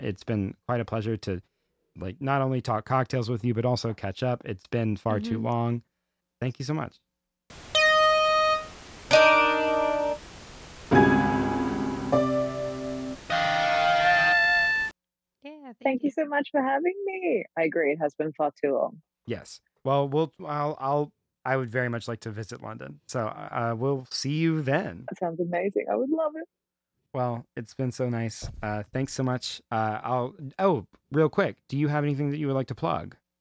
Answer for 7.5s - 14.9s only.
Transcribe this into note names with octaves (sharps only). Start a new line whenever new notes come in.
D#5
D4 D#4 A#4
G#1 C#2 G3 F#4 G#5 G#6
C3 D5
D4 D#5 F5 G5
A5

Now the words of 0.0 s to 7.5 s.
It's been quite a pleasure to like not only talk cocktails with you, but also catch up. It's been far too Mhm. long. Thank you so much.